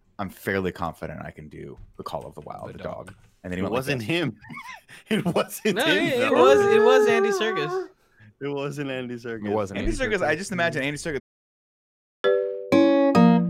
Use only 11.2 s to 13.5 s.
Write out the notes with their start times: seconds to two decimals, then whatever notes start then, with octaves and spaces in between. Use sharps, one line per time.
12.24 G4 B4 D5
12.72 C#4 E4
13.15 F3 A#3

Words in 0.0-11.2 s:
I'm fairly confident I can do the Call of the Wild, the, The dog. dog. And then he It went wasn't this. him. it wasn't No, him. it, it was it was Andy Serkis. It wasn't Andy Serkis. It wasn't Andy Andy Serkis, I just imagine Andy Serkis.